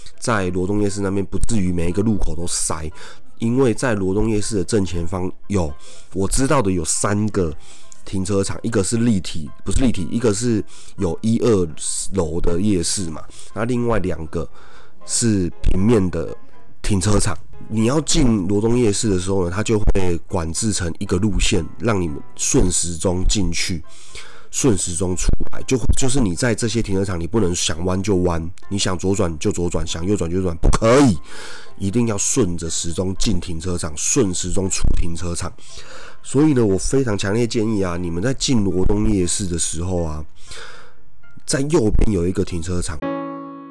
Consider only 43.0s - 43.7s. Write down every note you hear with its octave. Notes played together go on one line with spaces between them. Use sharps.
E3 C#4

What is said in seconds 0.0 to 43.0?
在罗东夜市那边不至于每一个路口都塞。因为在罗东夜市的正前方有我知道的有三个停车场，一个是立体，不是立体，一个是有一二楼的夜市嘛，那另外两个是平面的。停车场，你要进罗东夜市的时候呢，它就会管制成一个路线，让你们顺时钟进去，顺时钟出来。就就是你在这些停车场，你不能想弯就弯，你想左转就左转，想右转就右转，不可以，一定要顺着时钟进停车场，顺时钟出停车场。所以呢，我非常强烈建议啊，你们在进罗东夜市的时候啊，在右边有一个停车场。